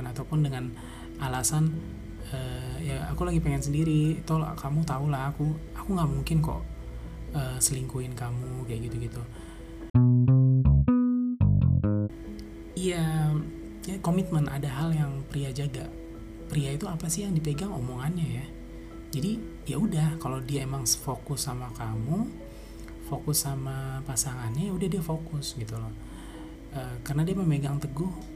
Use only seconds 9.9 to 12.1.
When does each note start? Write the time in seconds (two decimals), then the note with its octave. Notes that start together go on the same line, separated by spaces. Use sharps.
9.95 B2
10.28 C3
10.65 C#2
10.88 B3
11.41 G1
11.62 F1
11.84 G#2